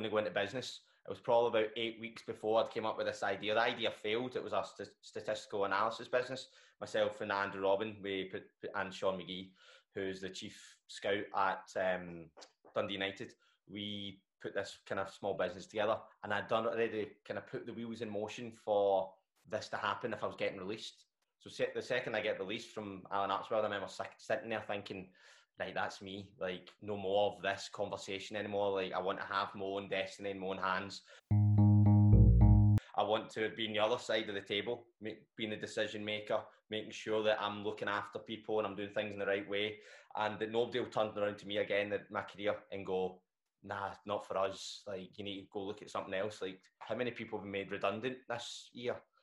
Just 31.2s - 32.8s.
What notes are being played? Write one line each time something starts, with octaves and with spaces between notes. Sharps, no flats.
G#2
G#2
G#2
A#1
G#2